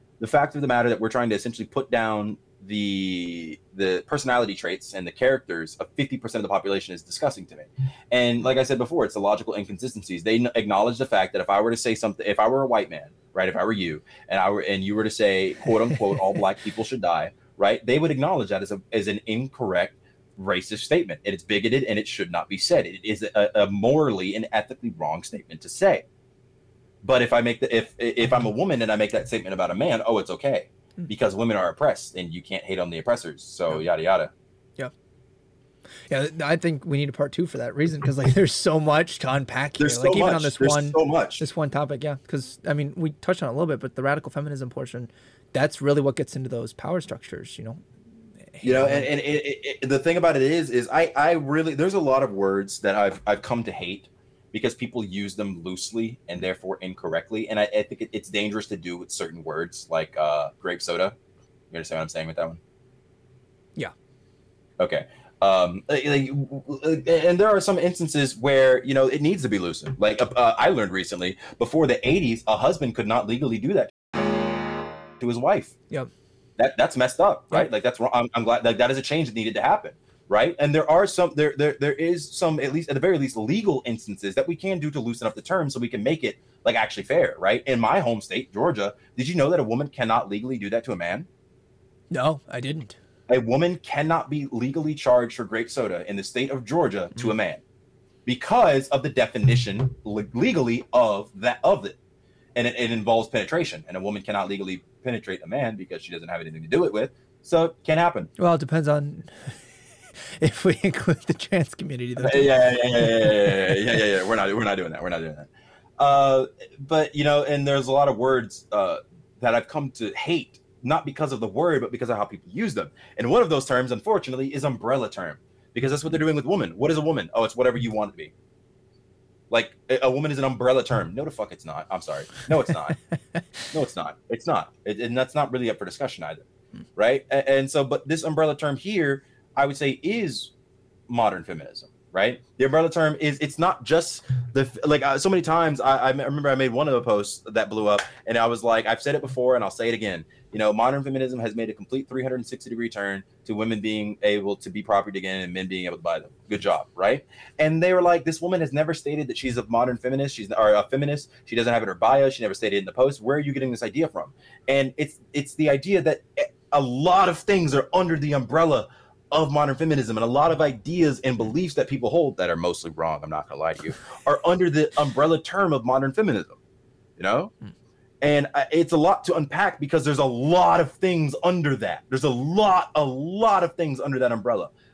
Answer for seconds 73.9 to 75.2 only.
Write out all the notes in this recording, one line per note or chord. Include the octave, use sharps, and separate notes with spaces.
D#2 A#2 G#3 C#5